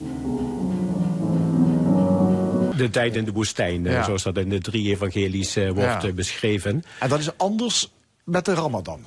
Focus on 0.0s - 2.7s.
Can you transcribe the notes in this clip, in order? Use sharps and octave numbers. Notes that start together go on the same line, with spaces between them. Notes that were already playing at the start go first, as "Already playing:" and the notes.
Already playing: D2 C3 D#3
C2 B2 G#3
F#2 D3 F3
A1 A2 F#3
A1 G#2 E3 A3 C4
E2 B2 F#3 B3 D#4
G2 D#3 F#3 A#3 C#4
A2 F#3 A#3 D#4 F#4
A2 F#3 B3 D#4 F#4